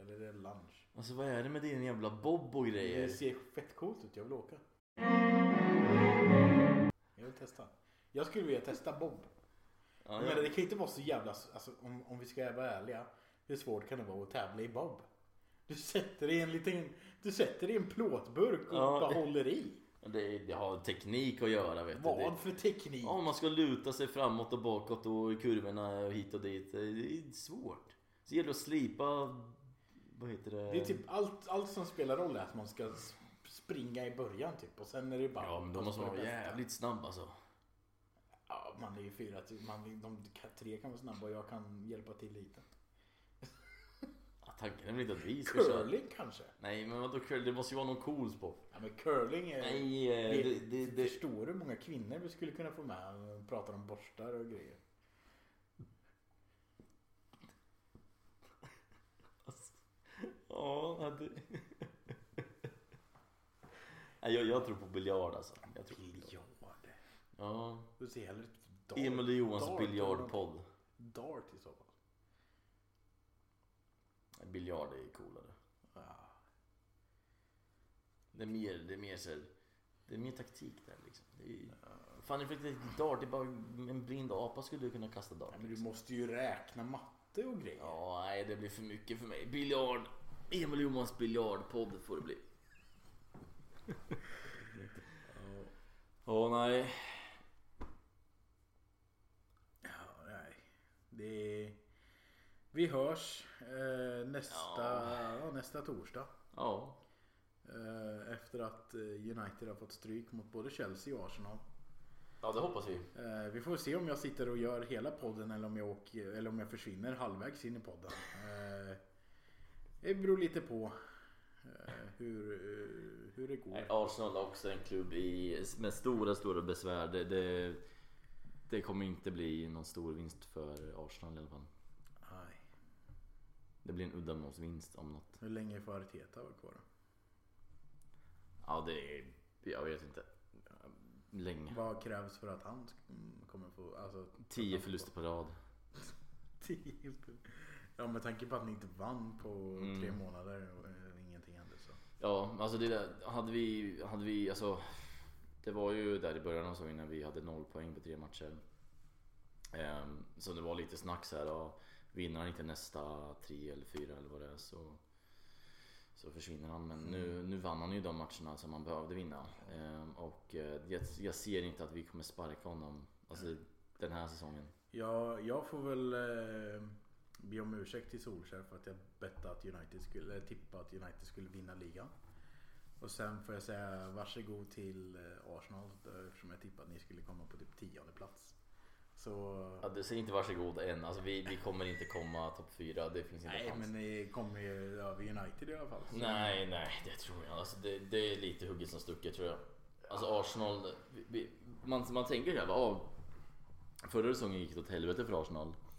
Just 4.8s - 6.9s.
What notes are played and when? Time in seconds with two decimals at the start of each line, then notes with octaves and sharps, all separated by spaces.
5.01 F#3 A#3 C4
5.48 E3 F#3 G#3 D4 F#4
5.86 A2 F#3 A#3 B3 G#4
6.24 A2 D3 F3 G#3 C#4 D4
6.54 G#2 D3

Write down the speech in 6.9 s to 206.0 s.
Jag vill testa. Jag skulle vilja testa Bob. Ja, Men ja. det kan inte vara så jävla, alltså om, om vi ska vara ärliga. Hur svårt kan det vara att tävla i Bob? Du sätter i en liten, du sätter i en plåtburk och Ja. bara håller i. Det, det har teknik att göra vet du. Vad Det, för teknik? ja, man ska luta sig framåt och bakåt och kurvorna hit och dit. Det är svårt. Så gäller det att slipa, vad heter det? Det är typ allt, allt som spelar roll är att man ska springa i början typ och sen är det bara Ja men hoppas måste vara jävligt snabb alltså. Ja, man är ju fyra, man, de tre kan vara snabba och jag kan hjälpa till lite. Ja, tanken är väl inte att vi ska köra. Curling kanske? Nej men vadå curling? Det måste ju vara någon cool sport. Ja men curling är... Nej, eh, det, det, det, det, Förstår du hur många kvinnor vi skulle kunna få med och prata om borstar och grejer? Ja, det... Nej, jag, jag tror på biljard alltså. Jag tror på biljard. Ja. Du ser hellre dart. Emil Johans biljardpodd. Dart i så fall. Nej, Biljard är coolare. Ja. Det är mer, det är mer så här, Det är mer taktik där liksom. Det är, fan det är faktiskt dart, det är bara en blind apa skulle kunna kasta dart. Ja, men du liksom. måste ju räkna matte och grejer. Ja, nej det blir för mycket för mig. Biljard. Emil Johans biljardpodd får det bli. Åh nej. Ja, nej. Det är... Vi hörs eh, nästa, Ja. ja, nästa torsdag. Ja. Eh, efter att eh, United har fått stryk mot både Chelsea och Arsenal. Ja det hoppas vi. Eh, vi får se om jag sitter och gör hela podden eller om jag, åker, eller om jag försvinner halvvägs in i podden. Det beror lite på eh, hur, eh, hur det går. Nej, Arsenal är också en klubb i, med stora, stora besvär. Det, det, det kommer inte bli någon stor vinst för Arsenal i alla fall. Nej. Det blir en uddamålsvinst om något. Hur länge får Arteta vara kvar? Ja, det är... Jag vet inte. Länge. Vad krävs för att han mm, kommer få... Alltså, Tio förluster på rad. Tio Ja med tanke på att ni inte vann på Mm. tre månader och eh, ingenting hände så. Ja, alltså det där, hade vi, hade vi, alltså Det var ju där i början av säsongen när vi hade noll poäng på tre matcher. Ehm, så det var lite snack så här. Och vinner han inte nästa tre eller fyra eller vad det är så, så försvinner han. Men nu, nu vann han ju de matcherna som han behövde vinna. Ehm, och eh, jag, jag ser inte att vi kommer sparka honom alltså, den här säsongen. Ja, jag får väl eh, be om ursäkt till Solskjaer för att jag att United skulle, eller tippade att United skulle vinna ligan. Och sen får jag säga varsågod till eh, Arsenal eftersom jag tippade att ni skulle komma på typ tionde plats. Så... Ja, du säger inte varsågod än. Alltså, vi, vi kommer inte komma topp fyra. Det finns inte Nej chans. men ni kommer ju över United i alla fall. Så- Nej, nej, det tror jag. Alltså, det, det är lite hugget som stucket tror jag. Alltså Arsenal, vi, vi, man, man tänker här, ah, förra säsongen gick det åt helvete för Arsenal.